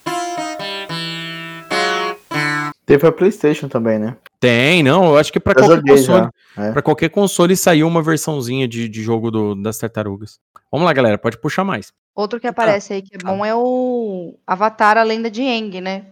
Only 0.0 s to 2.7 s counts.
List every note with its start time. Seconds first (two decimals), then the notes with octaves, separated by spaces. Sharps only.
0.06 E4 F4
0.37 D#4
0.59 G3
0.89 E3
1.71 F#3 G#3 F4
2.31 D3 E4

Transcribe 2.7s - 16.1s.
Teve a PlayStation também, né? Tem, não, eu acho que pra Eu qualquer console. É. Qualquer console saiu uma versãozinha de, de jogo do- das tartarugas. Vamos lá, galera, pode puxar mais. Outro que aparece aí que é bom é o Avatar, a Lenda de Aang, né?